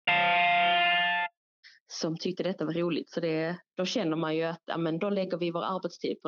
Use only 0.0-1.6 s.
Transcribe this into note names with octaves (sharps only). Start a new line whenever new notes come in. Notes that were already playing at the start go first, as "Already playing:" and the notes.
F5 A5